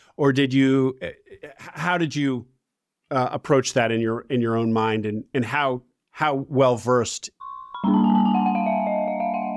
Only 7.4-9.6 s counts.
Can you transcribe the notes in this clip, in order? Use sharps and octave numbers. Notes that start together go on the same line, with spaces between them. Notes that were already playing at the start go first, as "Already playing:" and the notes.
Already playing: C6 C#6
B5
G3 A#3 D4 A#5
A5
G#5
A5
G#5
F#5
F#5
F5
E5
D#5
E5
F5
F#5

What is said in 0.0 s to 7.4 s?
or did you? Eh, how did you uh, approach that in your in your own mind, and and how how well versed